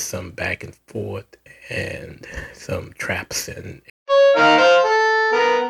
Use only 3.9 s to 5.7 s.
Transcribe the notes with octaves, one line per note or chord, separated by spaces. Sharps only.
C#5
D#4 A#4 F5
C5 F5
A4
B3 A#4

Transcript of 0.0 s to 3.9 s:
some back and forth and some traps and